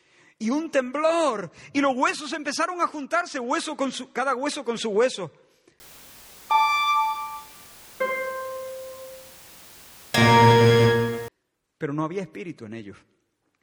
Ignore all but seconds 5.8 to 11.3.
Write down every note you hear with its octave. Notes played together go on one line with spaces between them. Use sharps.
A5 D6
C5
A#2 A#3 G#6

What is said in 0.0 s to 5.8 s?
y un temblor. Y los huesos empezaron a juntarse, hueso con su, cada hueso con su hueso.